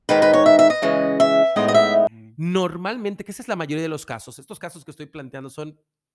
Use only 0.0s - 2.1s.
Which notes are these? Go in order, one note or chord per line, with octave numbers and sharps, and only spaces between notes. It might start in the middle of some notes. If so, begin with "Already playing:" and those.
G#2 D#3 G#3 D#4 B4
B4
C#5
E5
E5
D#5
C#3 E3 G#3 C#4
E5
A2 G#3 B3 D#4 D#5
D#5
E5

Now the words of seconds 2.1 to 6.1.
normalmente, que esa es la mayoría de los casos, estos casos que estoy planteando son